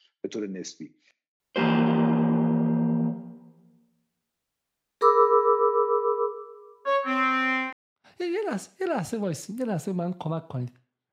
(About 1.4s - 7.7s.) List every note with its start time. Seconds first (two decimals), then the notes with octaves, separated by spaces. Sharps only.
1.56 E3 F3 A#3 G4 C5
5.01 G#4 A#4 B5 D6 E6
6.86 C#5
7.05 C4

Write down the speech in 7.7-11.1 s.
یه لحظه یه لحظه وایسی یه لحظه من کمک کنید.